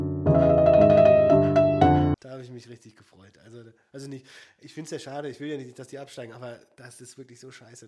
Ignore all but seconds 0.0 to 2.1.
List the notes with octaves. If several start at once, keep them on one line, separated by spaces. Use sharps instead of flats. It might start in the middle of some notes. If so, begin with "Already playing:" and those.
Already playing: F#2 D3
E2 C#3 E3 D#5
E5
D#5
E5
D#5
E5
D#5
G#2 D#3 E5
D#5
E5
D#5
G2 D3 E5
E5
F2 D3 F#5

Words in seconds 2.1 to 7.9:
Da habe ich mich richtig gefreut. Also, also nicht, ich finde es ja schade, ich will ja nicht, dass die absteigen, aber das ist wirklich so scheiße.